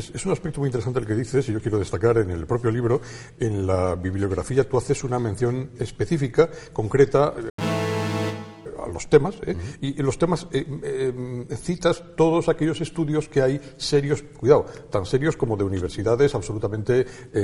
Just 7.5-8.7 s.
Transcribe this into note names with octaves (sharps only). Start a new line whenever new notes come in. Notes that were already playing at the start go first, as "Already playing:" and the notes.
G#2 E3 A3